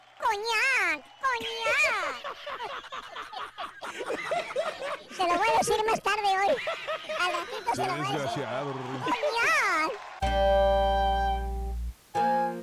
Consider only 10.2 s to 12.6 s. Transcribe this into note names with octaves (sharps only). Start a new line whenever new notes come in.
A#1 G3 D4 G5
F3 A#3 G#5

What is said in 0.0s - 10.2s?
¡Coñac! ¡Coñac! se lo voy a decir más tarde hoy. Al ratito se lo voy a decir. desgraciado. ¡Coñac!